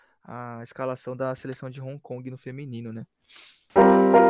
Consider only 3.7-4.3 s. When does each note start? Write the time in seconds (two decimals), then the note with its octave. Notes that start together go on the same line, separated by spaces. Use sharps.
3.76 G3 C4 F4 A#4
4.14 F4 A#4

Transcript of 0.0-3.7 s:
a escalação da seleção de Hong Kong no feminino, né?